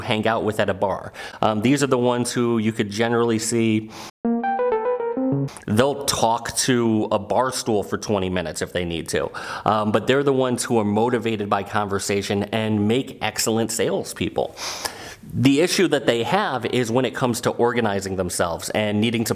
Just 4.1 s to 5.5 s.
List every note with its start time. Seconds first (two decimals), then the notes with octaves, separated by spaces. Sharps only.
4.25 A#3
4.44 G5
4.59 B4
4.72 A4
4.85 B4
5.00 A#4
5.17 C4
5.32 C#3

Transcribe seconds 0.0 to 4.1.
hang out with at a bar. Um, these are the ones who you could generally see,